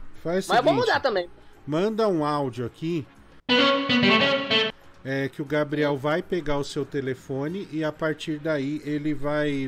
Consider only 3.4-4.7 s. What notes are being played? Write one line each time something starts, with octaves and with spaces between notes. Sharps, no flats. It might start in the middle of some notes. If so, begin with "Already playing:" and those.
B3
C#4
B3
G3
A3
C#4
A3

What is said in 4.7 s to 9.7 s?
é, que o Gabriel vai pegar o seu telefone e a partir daí ele vai,